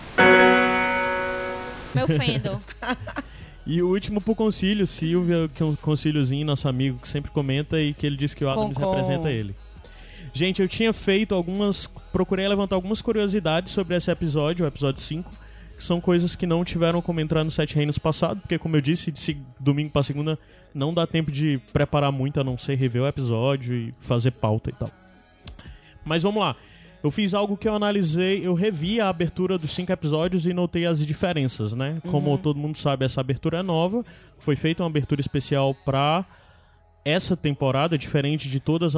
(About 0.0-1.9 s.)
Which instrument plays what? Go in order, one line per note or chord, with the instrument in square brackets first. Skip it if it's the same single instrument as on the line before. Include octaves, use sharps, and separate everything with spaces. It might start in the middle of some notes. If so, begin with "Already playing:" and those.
[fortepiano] F#3 B3 F#4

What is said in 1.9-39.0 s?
meu fandom. E o último pro Concílio, Silvia, que é um concíliozinho, nosso amigo, que sempre comenta e que ele diz que o Adams com, representa ele. Gente, eu tinha feito algumas. Procurei levantar algumas curiosidades sobre esse episódio, o episódio 5, que são coisas que não tiveram como entrar no Sete Reinos passado, porque, como eu disse, de domingo pra segunda não dá tempo de preparar muito a não ser rever o episódio e fazer pauta e tal. Mas vamos lá. Eu fiz algo que eu analisei, eu revi a abertura dos cinco episódios e notei as diferenças, né? Como uhum. todo mundo sabe, essa abertura é nova. Foi feita uma abertura especial pra essa temporada, diferente de todas